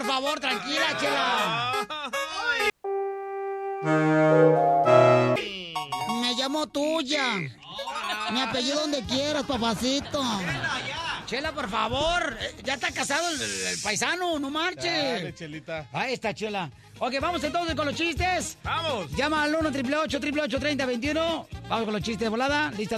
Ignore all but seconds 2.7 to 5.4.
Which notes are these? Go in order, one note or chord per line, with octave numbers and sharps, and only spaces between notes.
G4
D#3
C#4 B4
F5
B2 E4 D#5 E5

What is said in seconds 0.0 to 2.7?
favor, tranquila, Chela.